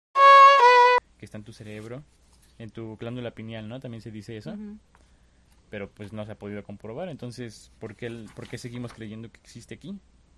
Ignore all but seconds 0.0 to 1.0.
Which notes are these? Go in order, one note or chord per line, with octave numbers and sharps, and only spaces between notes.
C#5
B4